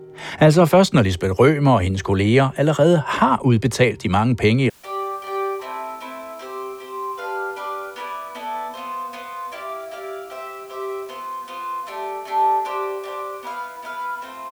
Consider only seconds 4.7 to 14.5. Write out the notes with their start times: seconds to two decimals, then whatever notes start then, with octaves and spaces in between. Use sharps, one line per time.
4.83 G4 D5 G5
5.22 G4 D5 G5
5.61 A3 C4 E4
6.01 A3 C4 E4
6.39 C4 G4 C5
6.79 C4 G4 C5
7.17 D4 G4 B4 F5
7.56 D4 G4 B4 F5
7.96 B3 E4 A4 D5
8.35 B3 E4 A4 D5
8.74 B3 F4 C5
9.13 B3 F4 C5
9.52 E4 G4 D5 F5
9.91 E4 G4 D5 F5
10.30 G4 C5 E5
10.70 G4 C5 E5
11.09 B3 F4 C5
11.48 B3 F4 C5
11.87 A3 D4 G4
12.25 A3 D4 G4
12.65 D4 G4 C5
13.04 D4 G4 C5
13.43 B3 E4 B4 F5
13.83 B3 E4 B4 F5
14.21 A3 C4 F4 C5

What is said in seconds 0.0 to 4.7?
Altså først når Lisbeth Rømer og hendes kolleger allerede har udbetalt de mange penge i